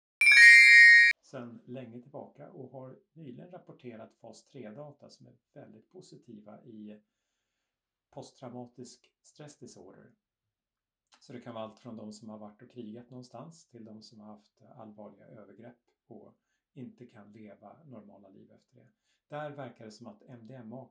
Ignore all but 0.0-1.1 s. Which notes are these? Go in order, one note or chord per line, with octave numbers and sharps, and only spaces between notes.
D7
C#7
G#6
A#6
C7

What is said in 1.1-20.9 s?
sedan länge tillbaka och har nyligen rapporterat fas 3-data som är väldigt positiva i posttraumatisk stressdisorder. Så det kan vara allt från de som har varit och krigat någonstans till de som har haft allvarliga övergrepp på inte kan leva normala liv efter det. Där verkar det som att MDMA